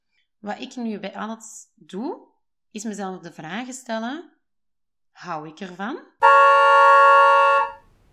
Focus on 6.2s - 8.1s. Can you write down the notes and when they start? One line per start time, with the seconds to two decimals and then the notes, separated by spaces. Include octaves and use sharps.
6.22 A#4 C#5 A5 A#5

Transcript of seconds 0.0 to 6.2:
Wat ik nu bij alles doe, is mezelf de vragen stellen. Hou ik ervan?